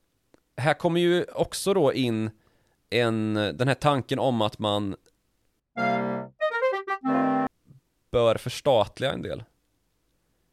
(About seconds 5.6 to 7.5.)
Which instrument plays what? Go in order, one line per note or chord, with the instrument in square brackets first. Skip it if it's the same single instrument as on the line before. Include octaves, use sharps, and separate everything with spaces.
[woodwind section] C2 C3 G3 A#3 F5
D#5
A#4
C5
G4
G4
G2 D#3 A3 C4
F4
D#4